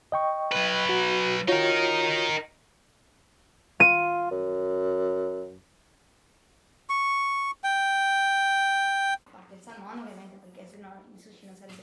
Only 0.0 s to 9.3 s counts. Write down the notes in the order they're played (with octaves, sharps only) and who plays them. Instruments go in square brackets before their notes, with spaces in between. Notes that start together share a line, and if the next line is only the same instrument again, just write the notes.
[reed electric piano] D#5 G5 C#6
[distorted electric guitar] F#3 B4
[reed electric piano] F#4
[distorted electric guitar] D#4 A#4 [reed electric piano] F4 F#4 C#5
[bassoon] F4 [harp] D#7
[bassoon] F#2
[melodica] C#6
G5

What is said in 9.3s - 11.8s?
parte il salmone ovviamente perché sennò il sushi non sarebbe